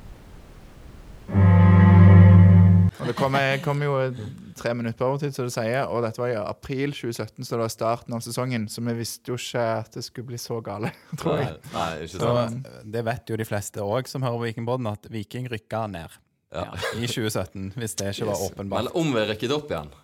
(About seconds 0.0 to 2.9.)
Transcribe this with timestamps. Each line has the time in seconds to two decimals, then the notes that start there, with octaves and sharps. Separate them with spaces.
1.32 G2 F3